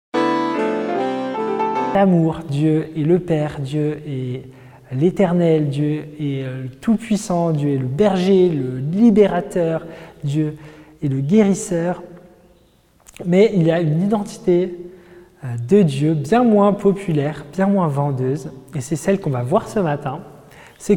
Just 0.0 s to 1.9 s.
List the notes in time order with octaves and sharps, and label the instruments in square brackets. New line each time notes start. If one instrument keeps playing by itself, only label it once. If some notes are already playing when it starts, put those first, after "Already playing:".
[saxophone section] D3 A3 E4 [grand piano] B3
[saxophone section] A2 F3 A3 [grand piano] D4
[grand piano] F4
[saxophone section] C3 G3 C4 [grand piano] G4
[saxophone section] F2 D3 A3 E4 [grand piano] A4
[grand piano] G4
A4
[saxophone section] C3 E3 G3 B3 D4 [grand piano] A4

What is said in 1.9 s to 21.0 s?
amour, Dieu est le Père, Dieu est l'éternel, Dieu est euh, le tout-puissant, Dieu est le berger, le libérateur, Dieu est le guérisseur. Mais il y a une identité euh, de Dieu bien moins populaire, bien moins vendeuse, et c'est celle qu'on va voir ce matin, c'est